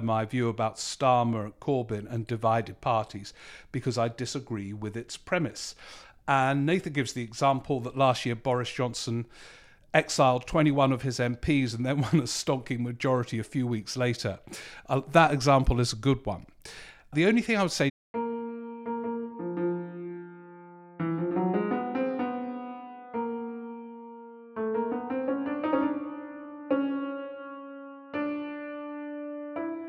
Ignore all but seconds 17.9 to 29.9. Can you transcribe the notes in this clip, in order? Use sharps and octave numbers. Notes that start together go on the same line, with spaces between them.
A#3
A#3
A#3
F3
F3
E3
F3
F3
F#3
G#3
B3
C4
B3
A#3
A3
A#3
B3
C4
C#4
D4
D#4
C#4
D4
C#4
D4
E4